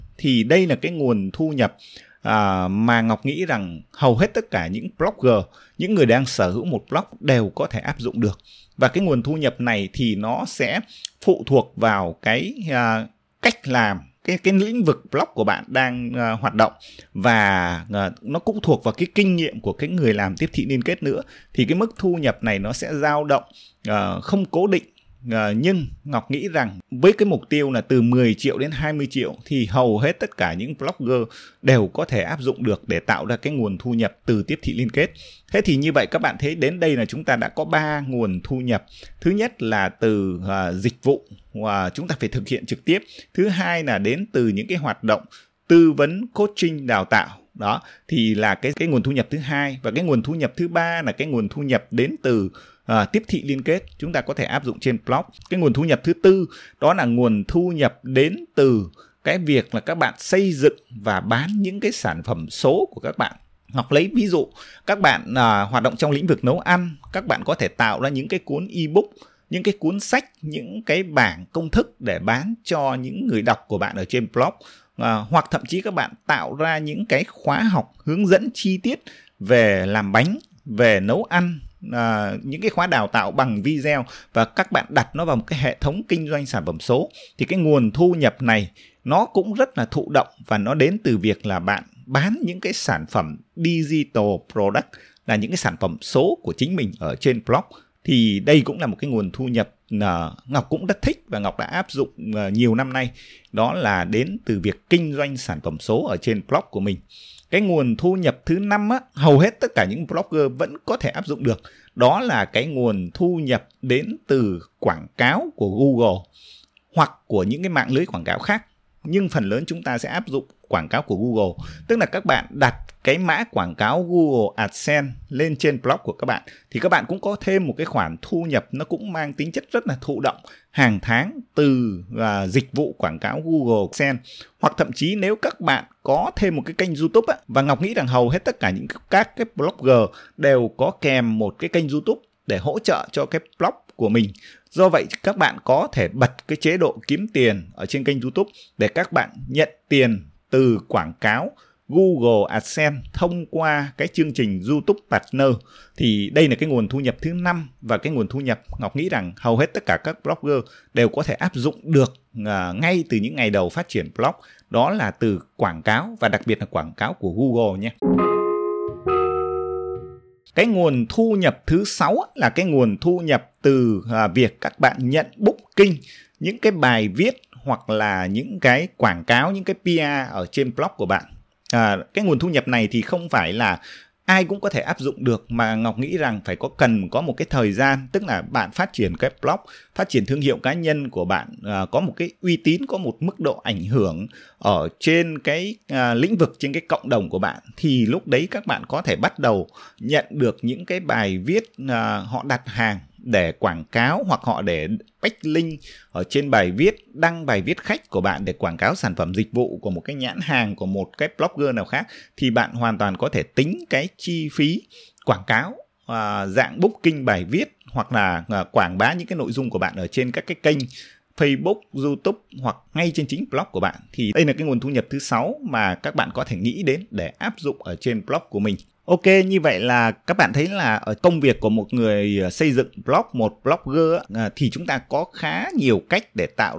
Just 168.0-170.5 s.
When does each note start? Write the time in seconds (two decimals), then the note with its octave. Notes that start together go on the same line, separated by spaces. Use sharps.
168.02 F#3 G3 C4 C#4 G#4
168.18 F4 G#4 D#5 C6 D#6
169.06 D#2 F#4 A#4 D#6 E6